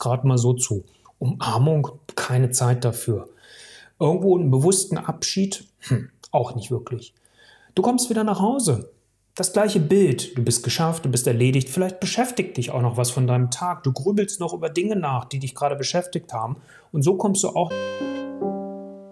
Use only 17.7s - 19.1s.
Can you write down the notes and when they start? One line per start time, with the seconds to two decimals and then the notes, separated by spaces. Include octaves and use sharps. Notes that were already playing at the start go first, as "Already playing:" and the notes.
Already playing: G2 C5
18.00 C#4
18.41 G3